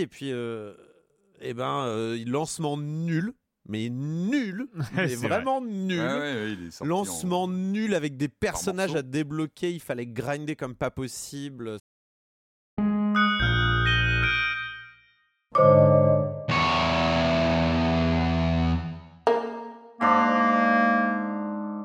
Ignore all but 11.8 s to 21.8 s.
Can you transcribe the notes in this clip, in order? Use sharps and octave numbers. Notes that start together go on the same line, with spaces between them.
G#3
D#6 F#6 C#7
A#1 A#2 F6 G6
A#6 D#7 G7
F6 G6 D7
G#2 D3 C5 C#5 D#5 D6
E2 C#5
A#3
G#2 A#3 D4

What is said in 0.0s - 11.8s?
Et puis, euh, eh ben, euh, lancement nul. Mais nul. mais C'est vraiment nul. Ouais, ouais, ouais, il est sorti Lancement en- nul avec des personnages à débloquer, il fallait grinder comme pas possible.